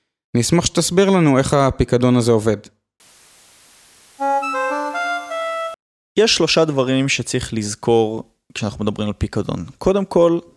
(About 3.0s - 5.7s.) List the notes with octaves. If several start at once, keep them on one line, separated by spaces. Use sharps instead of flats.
C#4
E6
C5
D4
F5
E5